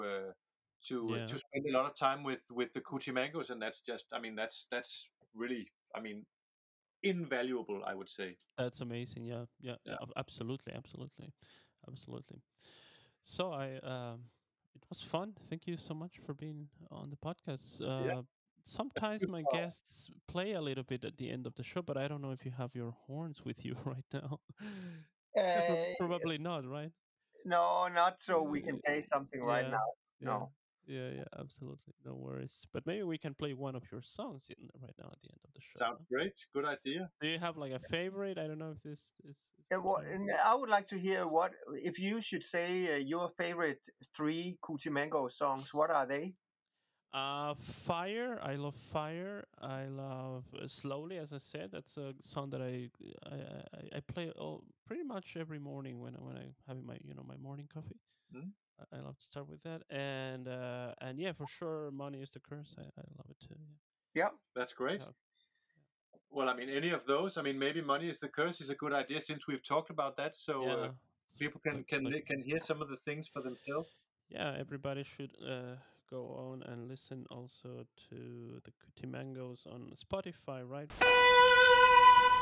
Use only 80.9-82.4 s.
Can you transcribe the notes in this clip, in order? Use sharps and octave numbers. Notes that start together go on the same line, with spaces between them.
B4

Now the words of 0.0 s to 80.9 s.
Uh, to uh, Yeah. to spend a lot of time with with the coochie Kutimangoes, and that's just I mean that's that's really I mean invaluable I would say. That's amazing. Yeah, yeah, Yeah. absolutely, absolutely, absolutely. So I, um, it was fun. Thank you so much for being on the podcast. Uh, sometimes my guests play a little bit at the end of the show, but I don't know if you have your horns with you right now. Uh, Probably not, right? No, not so we can play something right now. Yeah. No. Yeah, yeah, absolutely. No worries. But maybe we can play one of your songs in, right now at the end of the show. Sounds no? great. Good idea. Do you have like a favorite? I don't know if this is. is Yeah, good what, for- and I would like to hear what if you should say uh, your favorite three Kutimango songs. What are they? Uh, Fire. I love Fire. I love uh, Slowly, as I said. That's a song that I I, I, play all, pretty much every morning when I, when I having my you know my morning coffee. Mhm. I, I love to start with that, and uh, and yeah, for sure, Money is the Curse. I, I love it too. Yeah. Yeah. That's great. Yeah. Well, I mean, any of those. I mean, maybe money is the curse is a good idea since we've talked about that. So yeah. uh, people can can can hear some of the things for themselves. yeah, everybody should uh, go on and listen also to the Kutimangoes on Spotify, right?